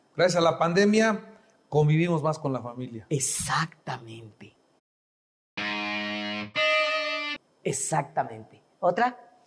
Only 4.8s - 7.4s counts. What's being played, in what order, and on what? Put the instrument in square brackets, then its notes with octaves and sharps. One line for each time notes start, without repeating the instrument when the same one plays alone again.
[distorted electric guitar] G#2
[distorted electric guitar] D4 [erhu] D#5